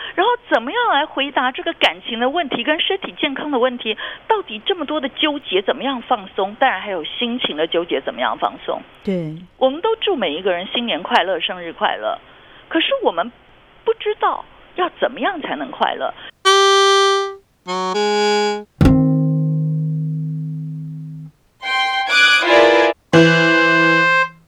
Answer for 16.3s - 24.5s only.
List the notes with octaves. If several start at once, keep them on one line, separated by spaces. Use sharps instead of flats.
G4
F#3
G#3
D#3 C4
G5 C6
D6 D#6 F#6 G#6 D7
E4 F4 G#4 A#4 B4 D5
E3 C5